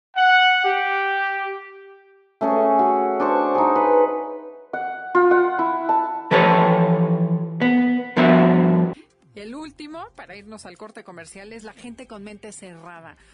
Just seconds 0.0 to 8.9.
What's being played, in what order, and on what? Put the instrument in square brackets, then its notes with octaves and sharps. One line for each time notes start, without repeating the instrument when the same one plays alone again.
[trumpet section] F#5
G4
[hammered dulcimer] A3 C#4 G#4
F#4
D4 C5 C#6
D#4 G#4
B4
[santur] F#5
F4
F#5
E4
A5
[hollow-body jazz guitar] E3 F3 G4 A4 B4 C#5
B3
G2 F3 B3 F#4 E5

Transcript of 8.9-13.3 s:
Y el último, para irnos al corte comercial, es la gente con mente cerrada